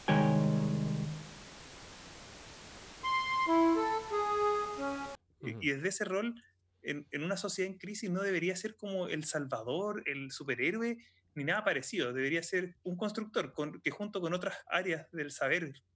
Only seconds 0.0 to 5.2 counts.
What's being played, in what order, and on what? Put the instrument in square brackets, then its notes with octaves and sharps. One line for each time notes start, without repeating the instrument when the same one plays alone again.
[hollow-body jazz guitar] C2 D#3 G#3 C#5 G5 G#5
[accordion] C6
E4
A4
G#4
C#4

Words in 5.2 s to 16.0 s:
y, desde ese rol, en, en, una sociedad en crisis no debería ser como el salvador, el superhéroe ni nada parecido. Debería ser un constructor que junto con otras áreas del saber